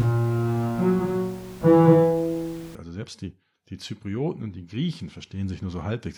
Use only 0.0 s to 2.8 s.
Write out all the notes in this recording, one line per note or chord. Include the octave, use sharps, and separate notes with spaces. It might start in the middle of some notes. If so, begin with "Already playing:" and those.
Already playing: A#2
F#3
E3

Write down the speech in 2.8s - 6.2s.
Also selbst die, die Zyprioten und die Griechen verstehen sich nur so halbwegs.